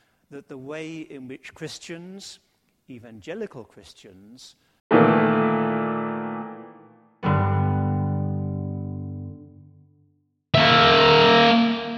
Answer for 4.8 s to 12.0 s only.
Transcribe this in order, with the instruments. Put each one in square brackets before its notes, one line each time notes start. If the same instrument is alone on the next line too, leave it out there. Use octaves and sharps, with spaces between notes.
[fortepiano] A#2 D#3 E3 A3
[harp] G2 D3 G3 B3
[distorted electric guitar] A#3 E5